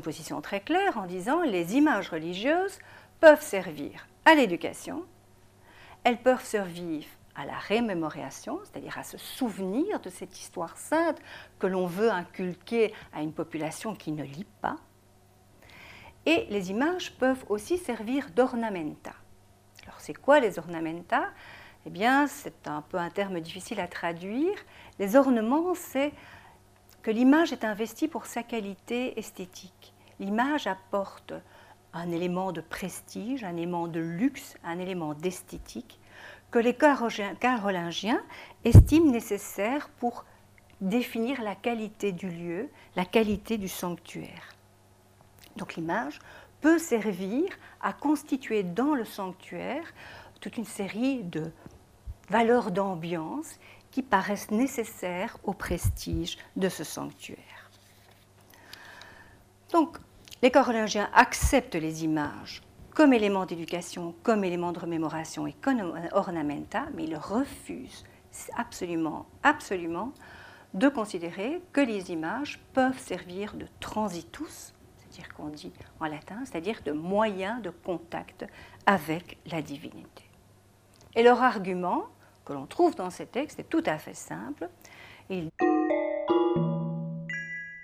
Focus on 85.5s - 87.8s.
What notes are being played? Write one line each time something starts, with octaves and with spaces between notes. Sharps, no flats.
D#4 F4 F#5 A#6
D5 D#5
E4 F4 G#5 B5
E3
G#6 B6